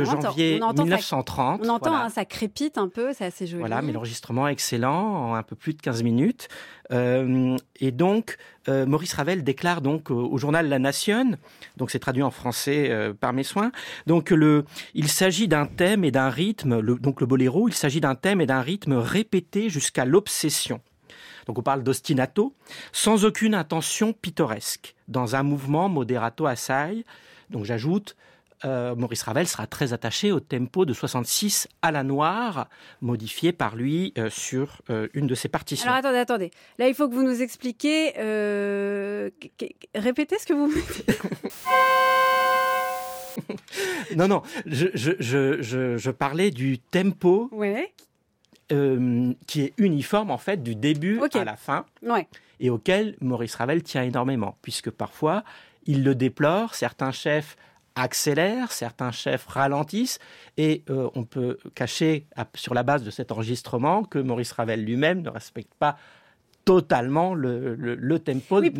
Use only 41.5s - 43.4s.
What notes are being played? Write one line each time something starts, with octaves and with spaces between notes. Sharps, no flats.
C5 F#5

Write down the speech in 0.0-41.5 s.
de janvier on entend, 1930. ça, on entend voilà. hein, ça crépite un peu, c'est assez joli. Voilà, mais l'enregistrement est en un peu plus de 15 minutes. Euh, et donc, euh, Maurice Ravel déclare donc au, journal La Nation, donc c'est traduit en français euh, par mes soins, donc le, il s'agit d'un thème et d'un rythme, donc le boléro, il s'agit d'un thème et d'un rythme répété jusqu'à l'obsession. Donc on parle d'ostinato, sans aucune intention pittoresque, dans un mouvement moderato assai. Donc j'ajoute, euh, Maurice Ravel sera très attaché au tempo de 66 à la noire, modifié par lui euh, sur euh, une de ses partitions. Alors attendez, attendez. Là, il faut que vous nous expliquiez. Qu- qu- Répétez ce que vous.